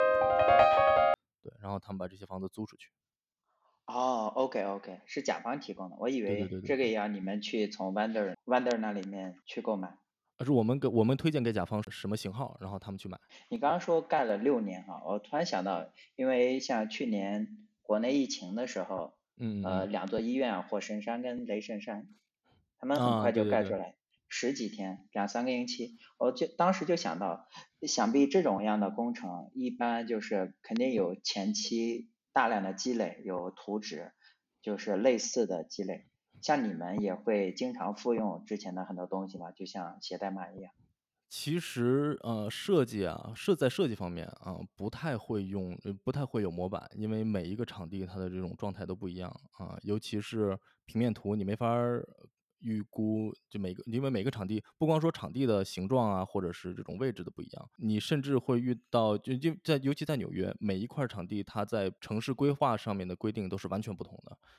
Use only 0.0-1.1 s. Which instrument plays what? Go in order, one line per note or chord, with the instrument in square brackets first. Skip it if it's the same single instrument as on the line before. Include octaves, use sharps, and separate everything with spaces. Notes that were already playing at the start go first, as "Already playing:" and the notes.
Already playing: [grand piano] C5 D#5
G5
F5
D#5
C#5 F5
D#5 G5
C#5
D#5
C#5 F5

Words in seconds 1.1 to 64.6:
对，然后他们把这些房子租出去。哦，OK OK，是甲方提供的，我以为这个也要你们去从 vendor vendor 那里面去购买。是我们给我们推荐给甲方什么型号，然后他们去买。你刚刚说盖了六年哈，我突然想到，因为像去年国内疫情的时候，嗯呃，两座医院火神山跟雷神山，他们很快就盖出来，十几天，两三个星期，我就当时就想到，想必这种样的工程，一般就是肯定有前期大量的积累，有图纸，就是类似的积累。像你们也会经常复用之前的很多东西吗？就像写代码一样。其实呃，设计啊，设在设计方面啊，不太会用，不太会有模板，因为每一个场地它的这种状态都不一样啊，尤其是平面图，你没法预估，就每个，因为每个场地不光说场地的形状啊，或者是这种位置的不一样，你甚至会遇到，就就在尤其在纽约，每一块场地它在城市规划上面的规定都是完全不同的。